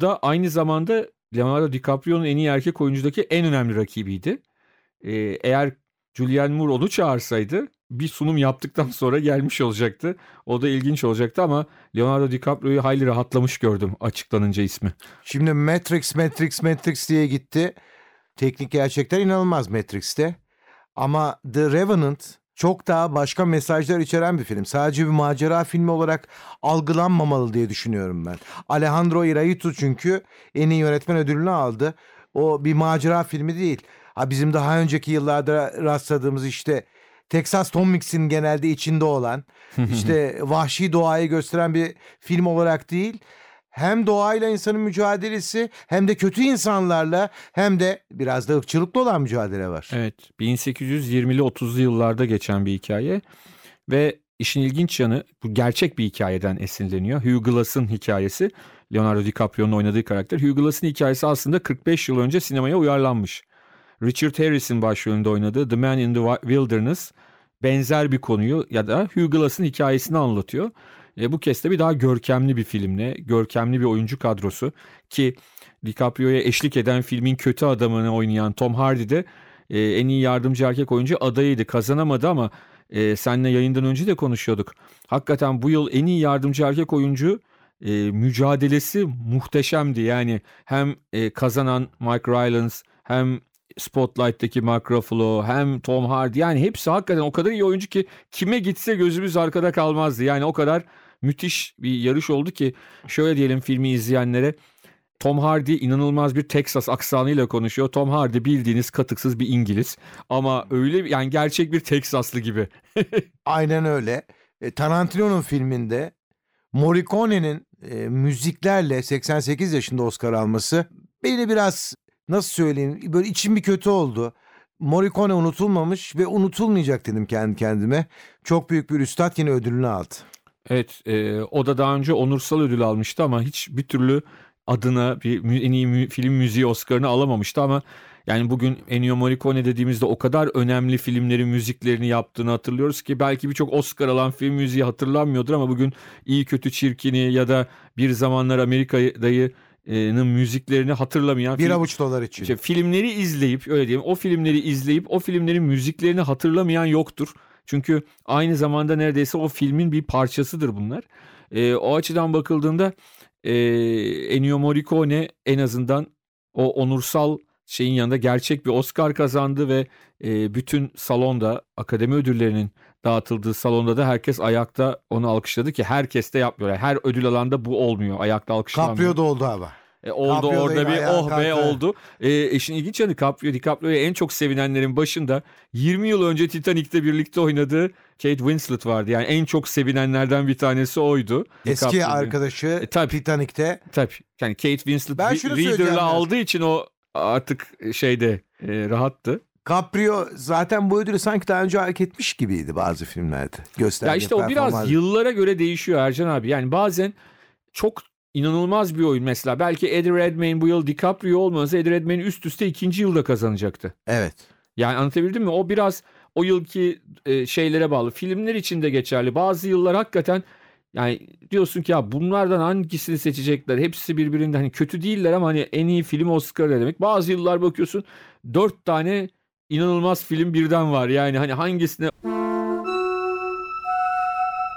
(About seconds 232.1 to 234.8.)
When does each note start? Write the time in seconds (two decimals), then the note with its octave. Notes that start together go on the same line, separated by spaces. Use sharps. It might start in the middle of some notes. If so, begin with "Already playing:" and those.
232.24 A3 F4
232.84 F#4 E6
233.85 F#5